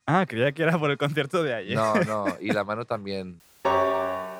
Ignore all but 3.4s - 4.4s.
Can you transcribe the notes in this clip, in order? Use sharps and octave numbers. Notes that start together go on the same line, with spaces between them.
F#2 G4 C#5 A#5 C#6 D6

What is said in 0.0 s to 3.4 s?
Ah, creía que era por el concierto de ayer. No, no, y la mano también.